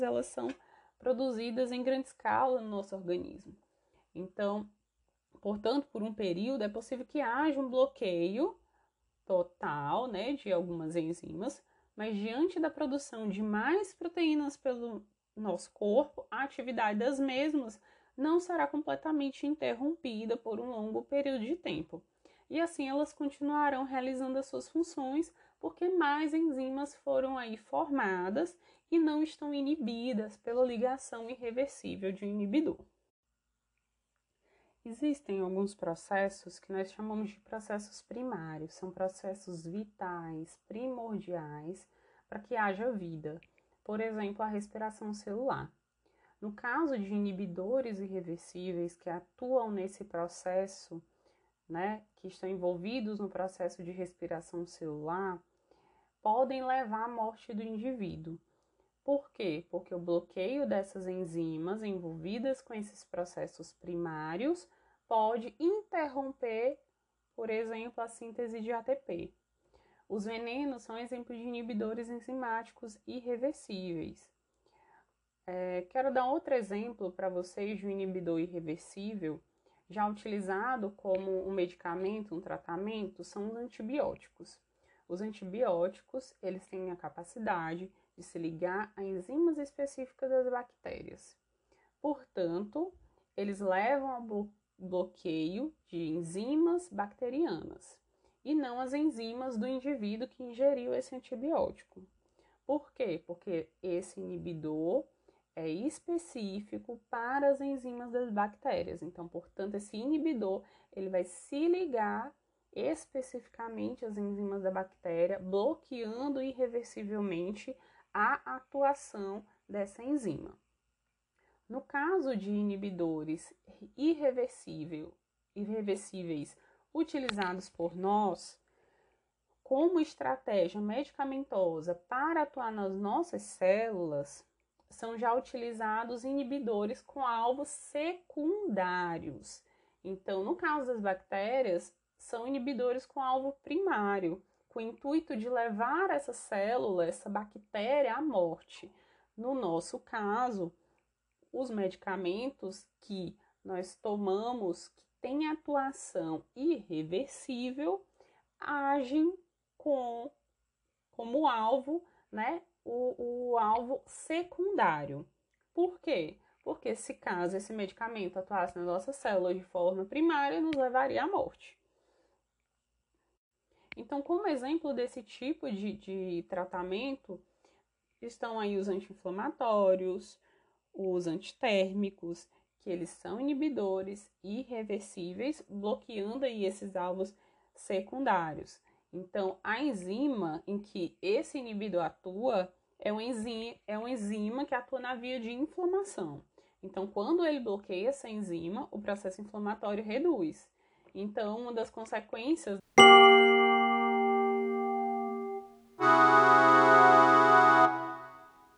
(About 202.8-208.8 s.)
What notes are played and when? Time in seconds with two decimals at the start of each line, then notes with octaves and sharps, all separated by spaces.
202.98 A#3 G4 C7 F#7
206.00 C3 E4 F#4 G#4 F#5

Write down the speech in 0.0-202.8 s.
elas são produzidas em grande escala no nosso organismo. Então, portanto, por um período é possível que haja um bloqueio total, né, de algumas enzimas, mas diante da produção de mais proteínas pelo nosso corpo, a atividade das mesmas não será completamente interrompida por um longo período de tempo e assim elas continuarão realizando as suas funções porque mais enzimas foram aí formadas e não estão inibidas pela ligação irreversível de um inibidor. Existem alguns processos que nós chamamos de processos primários, são processos vitais, primordiais para que haja vida. Por exemplo, a respiração celular. No caso de inibidores irreversíveis que atuam nesse processo, né, que estão envolvidos no processo de respiração celular, podem levar à morte do indivíduo. Por quê? Porque o bloqueio dessas enzimas envolvidas com esses processos primários pode interromper, por exemplo, a síntese de ATP. Os venenos são exemplos de inibidores enzimáticos irreversíveis. É, quero dar outro exemplo para vocês de um inibidor irreversível já utilizado como um medicamento, um tratamento, são os antibióticos. Os antibióticos, eles têm a capacidade de se ligar a enzimas específicas das bactérias. Portanto, eles levam ao bloqueio de enzimas bacterianas e não as enzimas do indivíduo que ingeriu esse antibiótico. Por quê? Porque esse inibidor é específico para as enzimas das bactérias. Então, portanto, esse inibidor ele vai se ligar especificamente às enzimas da bactéria, bloqueando irreversivelmente a atuação dessa enzima. No caso de inibidores irreversível, irreversíveis utilizados por nós como estratégia medicamentosa para atuar nas nossas células, são já utilizados inibidores com alvos secundários. Então, no caso das bactérias, são inibidores com alvo primário, com o intuito de levar essa célula, essa bactéria à morte. No nosso caso, os medicamentos que nós tomamos que têm atuação irreversível agem com como alvo, né, o, o alvo secundário. Por quê? Porque se caso esse medicamento atuasse nas nossas células de forma primária, nos levaria à morte. Então, como exemplo desse tipo de, de tratamento, estão aí os anti-inflamatórios, os antitérmicos, que eles são inibidores irreversíveis, bloqueando aí esses alvos secundários. Então, a enzima em que esse inibidor atua é uma enzima, é uma enzima que atua na via de inflamação. Então, quando ele bloqueia essa enzima, o processo inflamatório reduz. Então, uma das consequências,